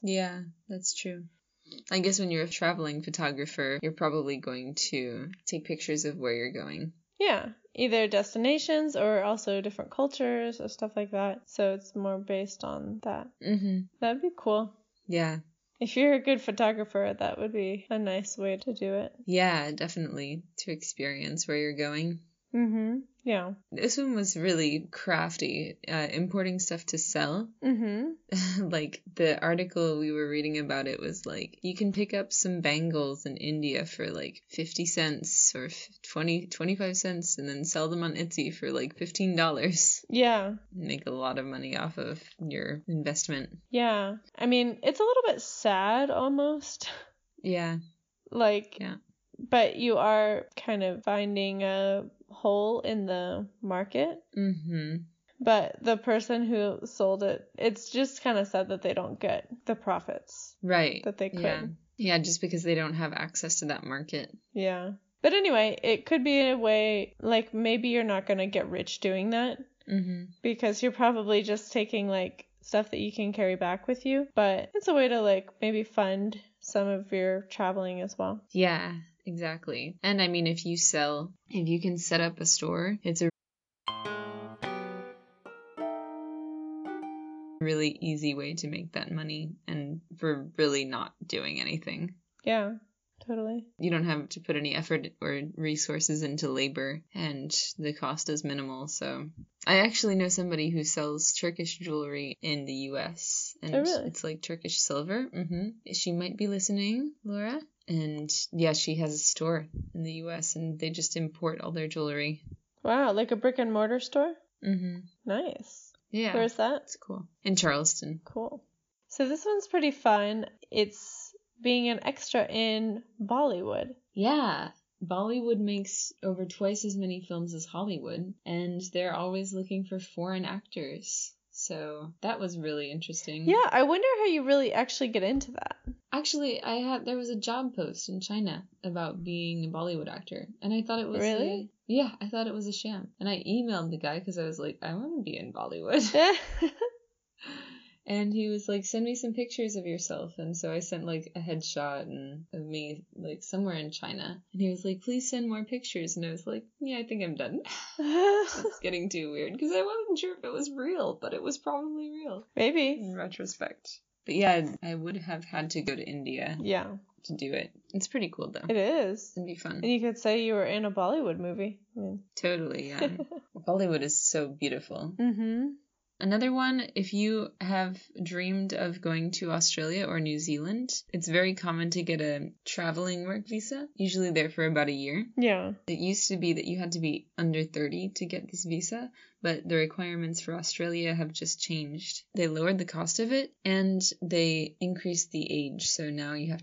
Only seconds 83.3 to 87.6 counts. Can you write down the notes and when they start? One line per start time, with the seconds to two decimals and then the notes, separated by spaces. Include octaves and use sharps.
83.88 A2 C6
84.05 G#3
84.62 C#2 F#3 B3 G4
85.46 A#4 E6
85.77 D#4 A4 E5 G5
86.85 F#4 G4 F#5
87.02 G5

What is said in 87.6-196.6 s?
really easy way to make that money and for really not doing anything. Yeah, totally. You don't have to put any effort or resources into labor, and the cost is minimal. So, I actually know somebody who sells Turkish jewelry in the US, and Oh, really? it's like Turkish silver. Mm-hmm. She might be listening, Laura. And yeah, she has a store in the US, and they just import all their jewelry. Wow, like a brick and mortar store? hmm Nice. Yeah. Where's that? That's cool. In Charleston. Cool. So this one's pretty fun. It's being an extra in Bollywood. Yeah. Bollywood makes over twice as many films as Hollywood, and they're always looking for foreign actors. So that was really interesting. Yeah, I wonder how you really actually get into that. Actually, I had there was a job post in China about being a Bollywood actor, and I thought it was Really? Yeah, I thought it was a sham. And I emailed the guy because I was like, I want to be in Bollywood. And he was like, send me some pictures of yourself. And so I sent like a headshot and of me like somewhere in China. And he was like, please send more pictures. And I was like, yeah, I think I'm done. it's getting too weird because I wasn't sure if it was real, but it was probably real Maybe. in retrospect. But yeah, I would have had to go to India Yeah, to do it. It's pretty cool though. it is. It'd be fun. And you could say you were in a Bollywood movie. I mean, Totally, yeah. Bollywood is so beautiful. mm-hmm. Another one, if you have dreamed of going to Australia or New Zealand, it's very common to get a traveling work visa, usually there for about a year. Yeah. It used to be that you had to be under 30 to get this visa, but the requirements for Australia have just changed. They lowered the cost of it and they increased the age, so now you have